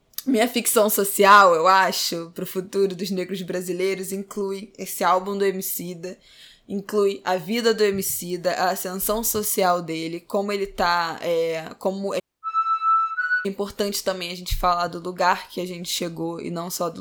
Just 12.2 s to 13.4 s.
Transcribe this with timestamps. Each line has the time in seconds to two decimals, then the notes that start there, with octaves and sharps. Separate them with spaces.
12.44 E6
13.16 F#6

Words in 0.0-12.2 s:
minha ficção social, eu acho, para o futuro dos negros brasileiros inclui esse álbum do Emicida, inclui a vida do Emicida, a ascensão social dele, como ele tá, é, como é